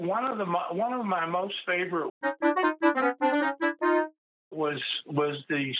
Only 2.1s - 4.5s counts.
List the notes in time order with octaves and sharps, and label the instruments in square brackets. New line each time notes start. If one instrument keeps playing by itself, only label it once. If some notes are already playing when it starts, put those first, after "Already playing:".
[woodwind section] C#4 D#4
D4 E4
F#4
D#4 F4
D4 E4
C4
B3 C#4
C4 D4
D4
C#4 D#4
D4 E4
D#4 F4